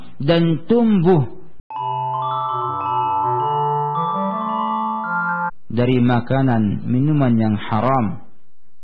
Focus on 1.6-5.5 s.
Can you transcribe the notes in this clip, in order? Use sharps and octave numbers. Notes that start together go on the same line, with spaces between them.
A5
C3 B5
C6
D6
E6
D6
B2 C6
C6
G2
B5
A5
B2 B5
A5
G2
B5
B2 C6
D3 B5
E3 D6
F3
G3
A3 D6
C6
B5
C6
D6
F3 F6
F6
G6